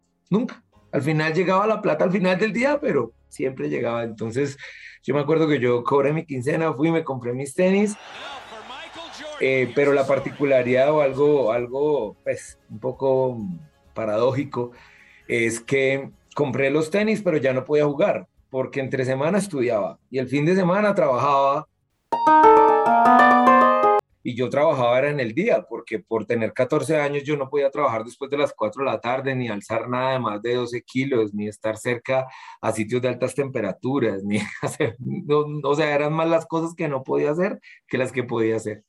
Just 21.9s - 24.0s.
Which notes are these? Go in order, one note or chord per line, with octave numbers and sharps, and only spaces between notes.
A#5
D#4
A4
D5
G#5
A#3
B3
D5
D6
C5
D#5
G#4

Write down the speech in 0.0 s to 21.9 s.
nunca. Al final llegaba la plata al final del día, pero siempre llegaba. Entonces, yo me acuerdo que yo cobré mi quincena, fui, me compré mis tenis. Eh, pero la particularidad o algo, algo, pues, un poco paradójico es que compré los tenis, pero ya no podía jugar porque entre semana estudiaba y el fin de semana trabajaba